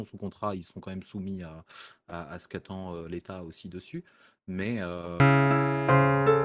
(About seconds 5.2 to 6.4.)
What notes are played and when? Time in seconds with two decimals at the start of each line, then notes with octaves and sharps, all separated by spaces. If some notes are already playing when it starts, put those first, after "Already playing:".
Already playing: C#3 E4
5.50 E4
5.88 C#3 C5
6.26 A4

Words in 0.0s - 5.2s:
sous contrat, ils sont quand même soumis à, à, ce qu'attend l'État aussi dessus. Mais,